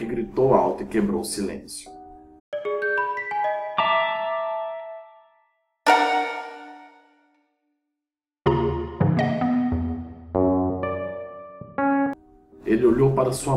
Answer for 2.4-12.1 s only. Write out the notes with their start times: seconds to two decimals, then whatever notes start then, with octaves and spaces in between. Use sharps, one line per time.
2.53 D5
2.65 G#4
2.82 G6
2.98 B5
3.17 B6
3.31 G#5
3.44 D#5
3.78 E5 A5 A#5 D6
5.86 D4 A#4 F#5
8.46 D#2 C#3 F4 G#4 A#5
9.00 G#2 C#3 E3 F#3
9.17 A#3 D#5 F#5
9.41 B3
9.72 E2
10.35 F#2
10.83 D5
11.78 C#4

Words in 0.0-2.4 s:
gritou alto e quebrou o silêncio.